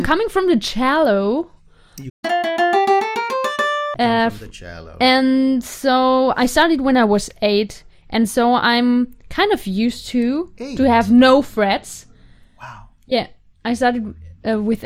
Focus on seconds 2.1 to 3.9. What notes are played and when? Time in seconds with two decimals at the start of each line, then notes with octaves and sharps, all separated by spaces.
2.24 E4
2.29 F4
2.44 E4
2.58 F4
2.73 G4
2.87 G4
3.01 A4
3.16 A#4
3.30 C5
3.44 D5
3.59 D5